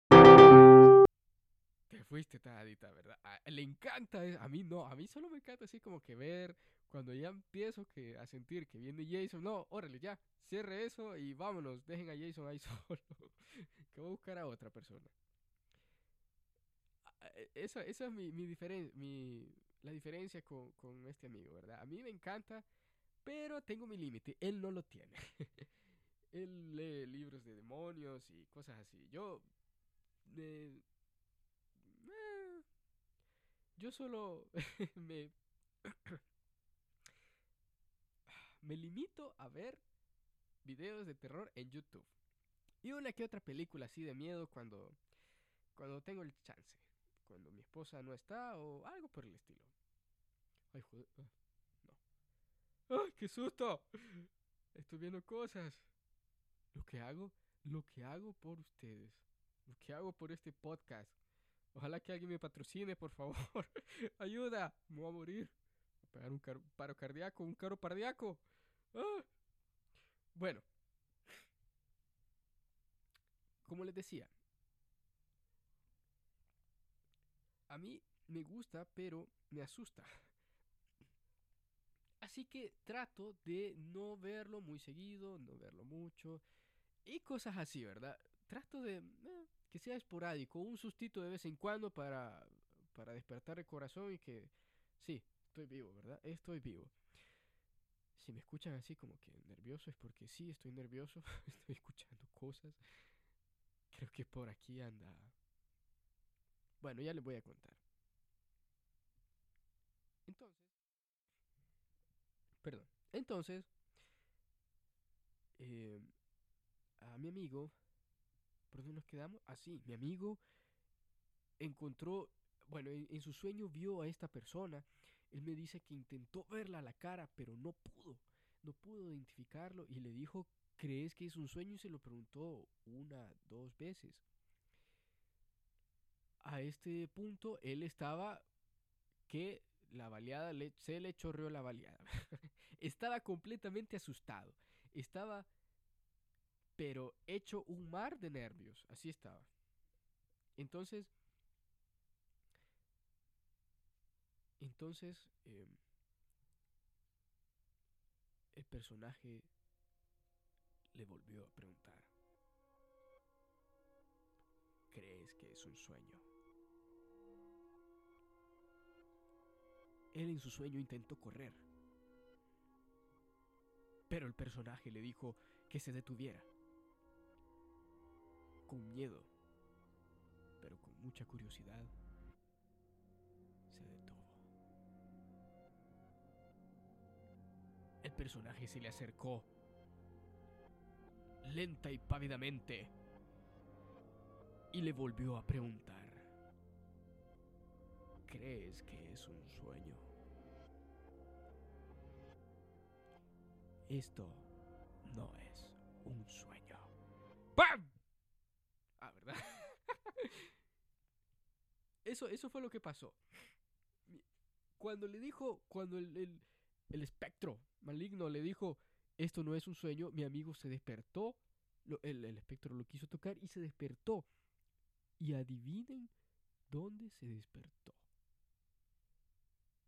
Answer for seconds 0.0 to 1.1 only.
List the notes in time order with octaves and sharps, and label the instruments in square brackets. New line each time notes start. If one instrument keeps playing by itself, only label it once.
[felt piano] C2 C3 E3 G3 C4 [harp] G4
[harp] G4
G4
[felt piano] C3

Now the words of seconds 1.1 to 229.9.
Te fuiste tadita, ¿verdad? le encanta, a mí no, a mí solo me encanta así como que ver cuando ya empiezo a sentir que viene Jason. No, órale, ya, cierre eso y vámonos, dejen a Jason ahí solo. que voy a buscar a otra persona. E, esa, esa es mi, mi diferencia, mi, la diferencia con, con este amigo, ¿verdad? A mí me encanta pero tengo mi límite, él no lo tiene. él lee libros de demonios y cosas así. Yo... Eh, yo solo me... me limito a ver videos de terror en YouTube. Y una que otra película así de miedo cuando, cuando tengo el chance. Cuando mi esposa no está o algo por el estilo. Ay, joder. ¡Ay, qué susto! Estoy viendo cosas. Lo que hago, lo que hago por ustedes. Lo que hago por este podcast. Ojalá que alguien me patrocine, por favor. Ayuda, me voy a morir. Voy a pegar un paro cardíaco, un caro cardíaco. ¡Ah! Bueno. Como les decía. A mí me gusta, pero me asusta. Así que trato de no verlo muy seguido, no verlo mucho y cosas así, ¿verdad? Trato de eh, que sea esporádico, un sustito de vez en cuando para, para despertar el corazón y que sí, estoy vivo, ¿verdad? Estoy vivo. Si me escuchan así como que nervioso es porque sí, estoy nervioso, estoy escuchando cosas. Creo que por aquí anda. Bueno, ya les voy a contar. Entonces, Perdón. Entonces, eh, a mi amigo, ¿por dónde nos quedamos? Así, ah, mi amigo encontró, bueno, en, su sueño vio a esta persona. Él me dice que intentó verla a la cara, pero no pudo. No pudo identificarlo y le dijo, ¿crees que es un sueño? Y se lo preguntó una, dos veces. A este punto, él estaba que la baleada, se le chorreó la baleada. estaba completamente asustado. Estaba, pero hecho un mar de nervios. Así estaba. Entonces, entonces, em, el personaje le volvió a preguntar, ¿crees que es un sueño? Él en su sueño intentó correr. Pero el personaje le dijo que se detuviera. Con miedo, pero con mucha curiosidad, se detuvo. El personaje se le acercó, lenta y pávidamente, y le volvió a preguntar, ¿crees que es un sueño? Esto no es un sueño. ¡Pam! Ah, ¿verdad? eso, eso fue lo que pasó. Cuando le dijo, cuando el, espectro maligno le dijo, esto no es un sueño, mi amigo se despertó, el, el espectro lo quiso tocar y se despertó. Y adivinen dónde se despertó.